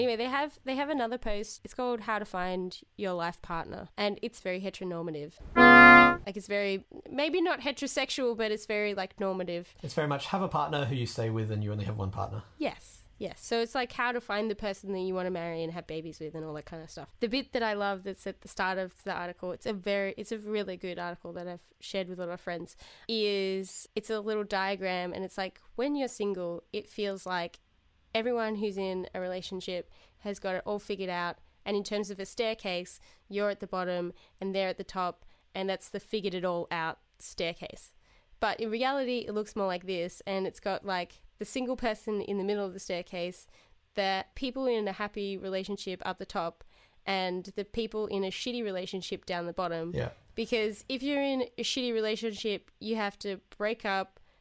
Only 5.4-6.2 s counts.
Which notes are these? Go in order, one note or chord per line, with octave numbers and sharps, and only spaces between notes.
C#2 B3 F4